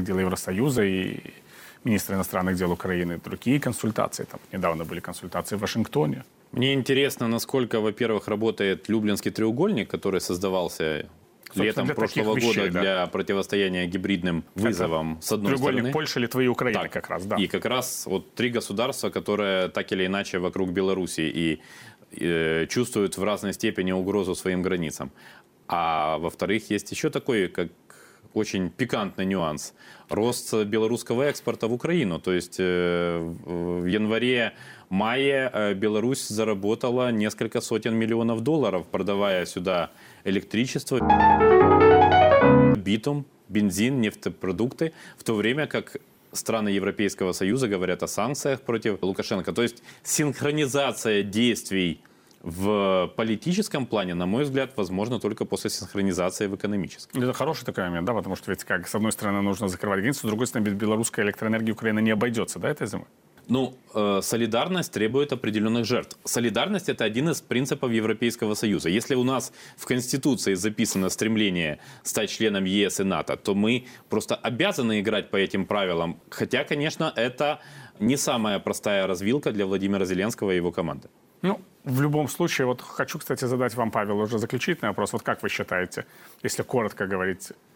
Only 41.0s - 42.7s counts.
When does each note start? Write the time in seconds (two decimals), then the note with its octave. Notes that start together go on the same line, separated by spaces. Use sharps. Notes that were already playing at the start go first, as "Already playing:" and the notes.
Already playing: D#2 D#3 G#3
41.10 G#5
41.20 A5
41.30 G#5
41.40 A4
41.51 F#4
41.60 F#2 D#3 F#3 G#4
41.71 G#4
41.80 A4
41.91 F#5
42.01 G#5
42.12 F#5
42.21 D#5
42.31 C#5
42.41 E2 C#3 G#3 B4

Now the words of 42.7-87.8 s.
битум, бензин, нефтепродукты, в то время как страны Европейского Союза говорят о санкциях против Лукашенко. То есть синхронизация действий в политическом плане, на мой взгляд, возможно только после синхронизации в экономическом. Это хороший такой момент, да, потому что ведь как с одной стороны нужно закрывать границу, с другой стороны без белорусской электроэнергии Украина не обойдется, да, этой зимой? Ну, э, солидарность требует определенных жертв. Солидарность это один из принципов Европейского Союза. Если у нас в Конституции записано стремление стать членом ЕС и НАТО, то мы просто обязаны играть по этим правилам. Хотя, конечно, это не самая простая развилка для Владимира Зеленского и его команды. Ну, в любом случае, вот хочу, кстати, задать вам, Павел, уже заключительный вопрос. Вот как вы считаете, если коротко говорить,